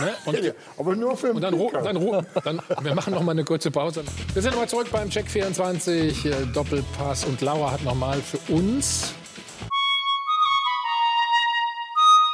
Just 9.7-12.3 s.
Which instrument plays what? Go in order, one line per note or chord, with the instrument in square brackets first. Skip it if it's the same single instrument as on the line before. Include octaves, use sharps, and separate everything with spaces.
[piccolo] C#6
D#6
D#6
C#6
B5
A#5
D#6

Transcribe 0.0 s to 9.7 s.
Ne? Und, ja, aber nur für und dann, dann, dann, dann, Wir machen noch mal eine kurze Pause. Wir sind nochmal zurück beim Check 24, äh, Doppelpass. Und Laura hat noch mal für uns